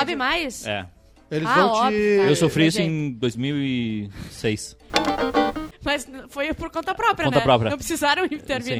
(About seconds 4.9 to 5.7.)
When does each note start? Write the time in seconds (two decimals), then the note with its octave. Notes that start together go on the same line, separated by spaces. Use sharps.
4.94 E3 A3 D4 D#4 A5
5.06 D4 F4 G4 A4
5.18 C4 A#4 C5 D#5 A#5
5.34 A3 A#3 D4 G4 B4
5.56 D#4